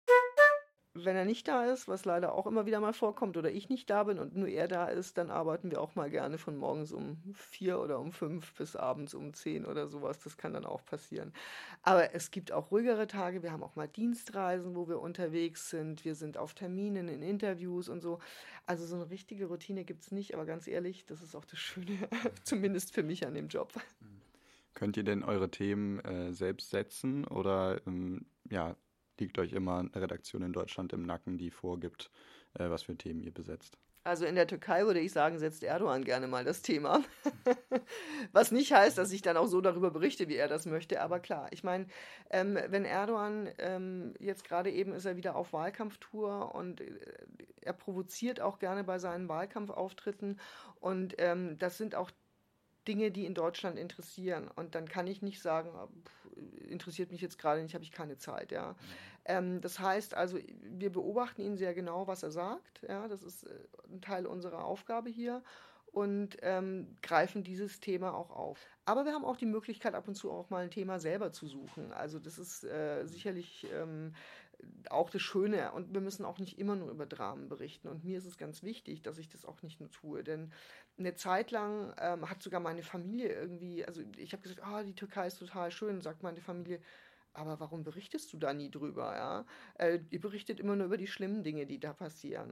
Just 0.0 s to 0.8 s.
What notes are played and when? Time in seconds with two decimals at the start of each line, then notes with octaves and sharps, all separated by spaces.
0.08 B4
0.38 D5